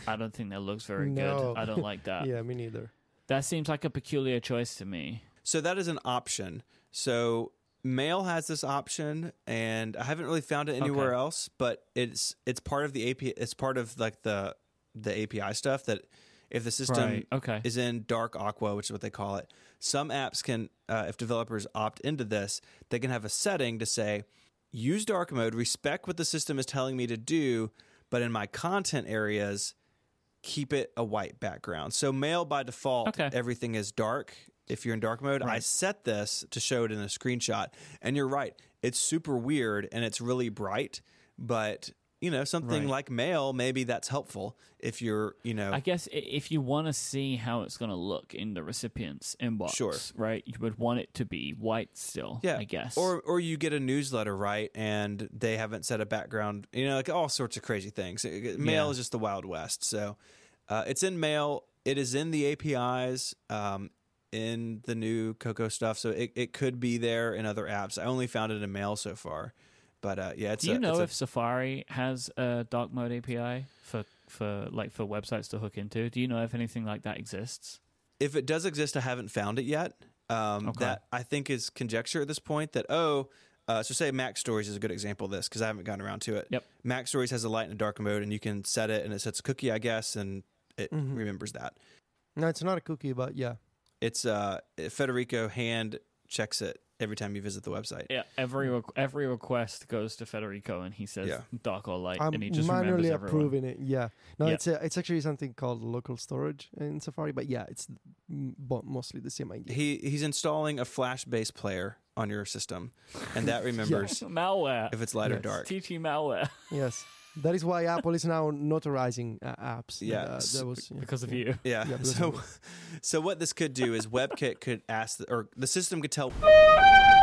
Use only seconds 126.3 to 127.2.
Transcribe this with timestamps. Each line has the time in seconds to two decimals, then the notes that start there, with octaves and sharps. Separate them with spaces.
126.45 D#5
126.81 G5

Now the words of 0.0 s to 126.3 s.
I don't think that looks very No. good. I don't like that. yeah, me neither. That seems like a peculiar choice to me. So that is an option. So Mail has this option, and I haven't really found it anywhere Okay. else. But it's it's part of the API. It's part of like the the API stuff that if the system Right, okay. is in dark aqua, which is what they call it, some apps can, uh, if developers opt into this, they can have a setting to say use dark mode, respect what the system is telling me to do, but in my content areas, keep it a white background. So mail by default, Okay. everything is dark. If you're in dark mode, I set this to show it in a screenshot. And you're right. It's super weird and it's really bright, but you know, something Right. like mail, maybe that's helpful if you're, you know, I guess if you want to see how it's going to look in the recipient's inbox, Sure. right, you would want it to be white still, yeah, I guess. Or or you get a newsletter, right? And they haven't set a background, you know, like all sorts of crazy things. Mail Yeah. is just the Wild West. So uh, it's in mail. It is in the APIs. Um, in the new Cocoa stuff, so it, it could be there in other apps. I only found it in mail so far, but uh, yeah, it's Do you a, know it's a- if Safari has a dark mode API for for like for websites to hook into? Do you know if anything like that exists? if it does exist, I haven't found it yet. Um, Okay. That I think is conjecture at this point. That oh, uh, so say MacStories is a good example of this because I haven't gotten around to it. Yep. MacStories has a light and a dark mode, and you can set it, and it sets a cookie, I guess, and it Mhm. remembers that. No, it's not a cookie, but yeah. It's uh, Federico hand checks it every time you visit the website. Yeah, every requ- every request goes to Federico, and he says Yeah. dark or light, I'm and he just manually remembers everyone. approving it. Yeah, no, Yeah. it's a, it's actually something called local storage in Safari, but yeah, it's bo- mostly the same idea. He he's installing a Flash based player on your system, and that remembers malware. if it's light or dark. TT malware yes, that is why Apple is now notarizing uh, apps. Yeah, uh, that was yeah. because of you. Yeah. Yeah, so, so what this could do is WebKit could ask, the, or the system could tell